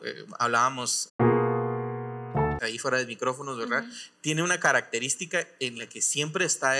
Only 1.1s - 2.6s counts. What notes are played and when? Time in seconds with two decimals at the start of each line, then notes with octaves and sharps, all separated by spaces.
1.19 B2 A#3 F4 G#4
2.35 D2 A4 A5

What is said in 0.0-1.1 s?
eh, hablábamos